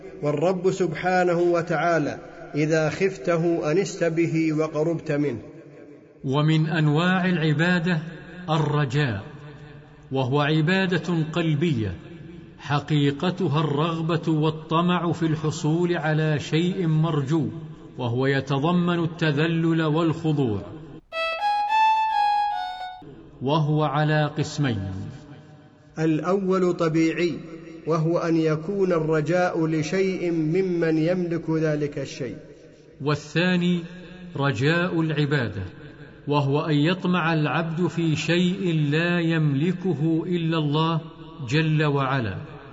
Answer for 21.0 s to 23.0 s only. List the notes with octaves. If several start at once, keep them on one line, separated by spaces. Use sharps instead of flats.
E5
G#5
A5
G#5
F#5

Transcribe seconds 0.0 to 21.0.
والرب سبحانه وتعالى إذا خفته أنست به وقربت منه. ومن أنواع العبادة الرجاء وهو عبادة قلبية حقيقتها الرغبة والطمع في الحصول على شيء مرجو وهو يتضمن التذلل والخضوع